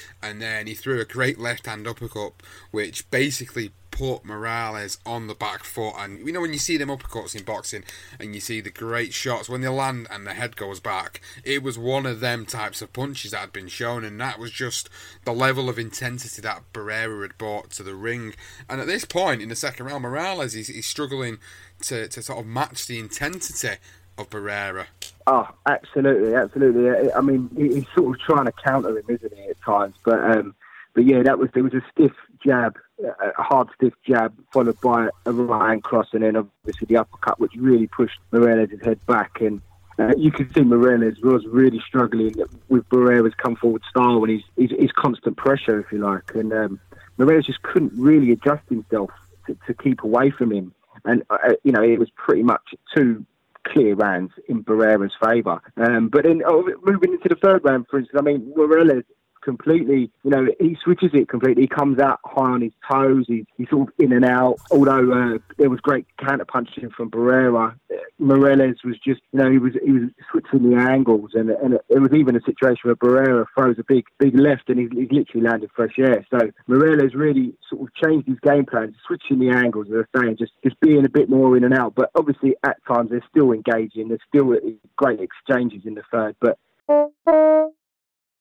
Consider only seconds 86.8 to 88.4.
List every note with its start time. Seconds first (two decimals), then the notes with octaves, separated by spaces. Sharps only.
86.89 D4
87.27 E4
87.32 D#4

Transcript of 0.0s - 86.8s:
and then he threw a great left hand uppercut, which basically put Morales on the back foot. And you know when you see them uppercuts in boxing, and you see the great shots when they land and the head goes back, it was one of them types of punches that had been shown, and that was just the level of intensity that Barrera had brought to the ring. And at this point in the second round, Morales is struggling to, to sort of match the intensity of Barrera. Oh, absolutely, absolutely. I mean, he's sort of trying to counter him, isn't he, at times? But um, but yeah, that was there was a stiff jab, a hard stiff jab, followed by a right hand cross, and then obviously the uppercut, which really pushed Morales' head back. And uh, you could see Morales was really struggling with Barrera's come forward style and his, his, his constant pressure, if you like. And um, Morales just couldn't really adjust himself to, to keep away from him. And uh, you know, it was pretty much two clear rounds in Barrera's favour. Um, but then oh, moving into the third round, for instance, I mean, Morales completely, you know, he switches it completely. He comes out high on his toes. He's, he's sort of in and out. Although uh, there was great counter punching from Barrera, Morales was just, you know, he was he was switching the angles, and and it was even a situation where Barrera throws a big big left, and he's, he's literally landed fresh air. So Morales really sort of changed his game plan, switching the angles, as I say, just just being a bit more in and out. But obviously, at times they're still engaging. There's still great exchanges in the third, but